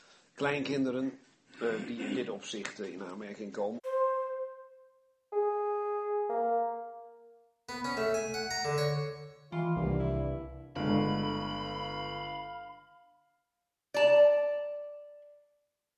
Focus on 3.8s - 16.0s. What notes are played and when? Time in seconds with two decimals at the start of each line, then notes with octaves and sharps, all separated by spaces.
3.84 C5
5.32 G#4
6.29 A#3
7.69 B3
7.85 C#4
7.97 A3
8.14 G#5
8.34 F#5
8.51 A#5
8.65 D3
8.78 C#5
9.52 D#3 E3 F4
9.76 C2 G2 A#3
9.99 E4
10.76 G1 D3 G#3 F5 B5
13.94 D5 A5